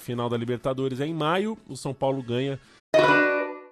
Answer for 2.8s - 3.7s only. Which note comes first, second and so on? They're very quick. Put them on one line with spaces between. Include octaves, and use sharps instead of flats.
D#5 F#4 B4 D4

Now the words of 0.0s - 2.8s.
A final da Libertadores é em maio, o São Paulo ganha